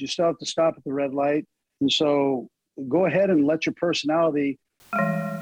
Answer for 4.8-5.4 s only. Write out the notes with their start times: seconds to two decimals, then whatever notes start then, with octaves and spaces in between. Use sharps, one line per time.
4.93 G#3
4.96 G3
4.99 E3